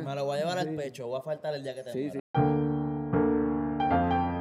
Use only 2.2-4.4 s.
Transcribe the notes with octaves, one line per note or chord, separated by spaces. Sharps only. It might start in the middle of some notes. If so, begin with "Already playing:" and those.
D2 D3 A#3 G5
D2 D3 A#3
G5
F2 F3 C4 F5
G5